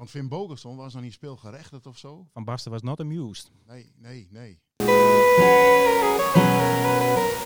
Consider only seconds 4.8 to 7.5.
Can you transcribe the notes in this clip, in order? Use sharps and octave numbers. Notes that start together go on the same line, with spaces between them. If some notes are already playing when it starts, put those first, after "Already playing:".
Already playing: A#2 G#3 D#4 F#4
B4
F#3 C#4 F#4
A#4
G#4
C#5
B2 F#3 C#4 B4
A#4
B4
B4
A#4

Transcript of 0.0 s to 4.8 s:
Want Finn Bogerson was nog niet speelgerechtigd of zo. Van Basten was not amused. Nee, nee, nee.